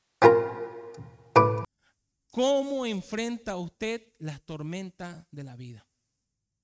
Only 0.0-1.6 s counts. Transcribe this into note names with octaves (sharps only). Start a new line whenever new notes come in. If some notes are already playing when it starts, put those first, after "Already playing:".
C4 C#4 F4 A#4 A#5
A2 B4 D6